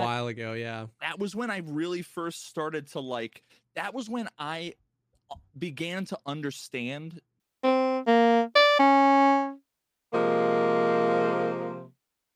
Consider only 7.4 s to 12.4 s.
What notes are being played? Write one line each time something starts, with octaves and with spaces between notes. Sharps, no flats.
C4
A#3
D5
C#4
C3 F3 G#3 A#3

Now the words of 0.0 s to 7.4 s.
while ago. Yeah. that was when i really first started to like that was when i began to understand